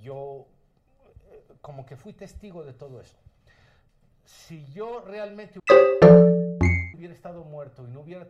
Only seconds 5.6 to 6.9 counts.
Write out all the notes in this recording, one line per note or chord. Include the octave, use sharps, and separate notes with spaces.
G4 C5 C#5 D#6 B6 E7
E3 F3 A4 D5
F2 C7 C#7